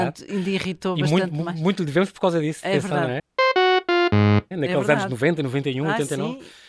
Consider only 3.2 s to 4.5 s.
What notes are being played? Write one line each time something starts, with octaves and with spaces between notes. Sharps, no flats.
C5
F#4
F4
G#2